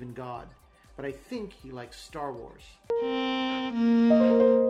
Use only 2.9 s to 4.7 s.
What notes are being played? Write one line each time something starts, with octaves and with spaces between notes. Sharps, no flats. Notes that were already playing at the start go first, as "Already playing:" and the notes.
Already playing: A#4
C4
A#3
D#5
C5
A#4
C5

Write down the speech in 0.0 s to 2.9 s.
in God, but I think he likes Star Wars.